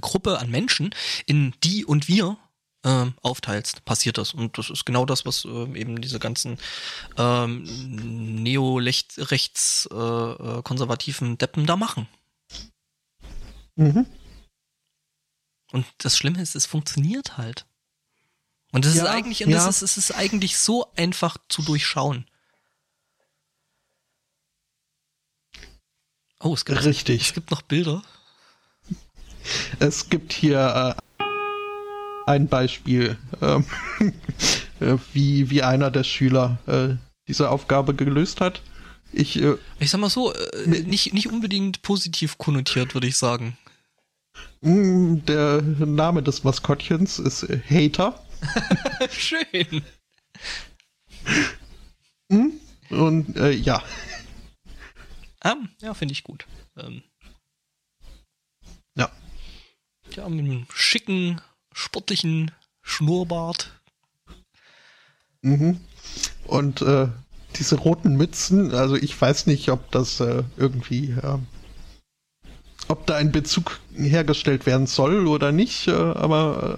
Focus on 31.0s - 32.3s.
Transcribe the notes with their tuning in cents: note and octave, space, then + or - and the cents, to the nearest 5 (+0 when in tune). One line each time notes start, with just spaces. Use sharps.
G#4 -20